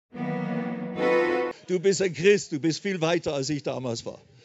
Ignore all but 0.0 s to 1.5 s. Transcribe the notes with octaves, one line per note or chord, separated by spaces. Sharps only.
D#3 E3 F#3 A#3 B3
C4 D#4 F4 F#4 A4 B4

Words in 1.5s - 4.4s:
Du bist ein Christ, du bist viel weiter, als ich damals war.